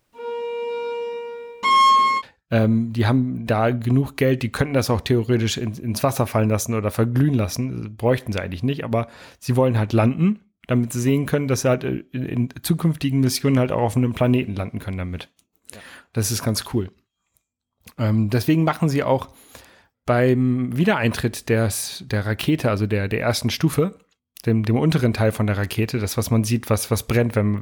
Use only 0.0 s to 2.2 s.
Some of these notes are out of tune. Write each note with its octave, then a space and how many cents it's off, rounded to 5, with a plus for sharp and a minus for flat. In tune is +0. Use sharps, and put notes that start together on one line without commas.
A#4 +20
C#6 -45